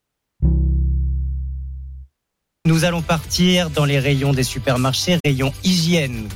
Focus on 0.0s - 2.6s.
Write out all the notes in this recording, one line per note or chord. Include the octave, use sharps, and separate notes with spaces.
C2 E3